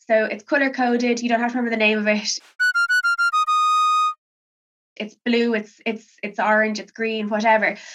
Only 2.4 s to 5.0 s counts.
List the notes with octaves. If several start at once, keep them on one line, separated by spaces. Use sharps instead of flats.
F#6
F6
F#6
F6
F6
D#6
D#6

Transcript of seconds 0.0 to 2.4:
So it's color coded. You don't have to remember the name of it.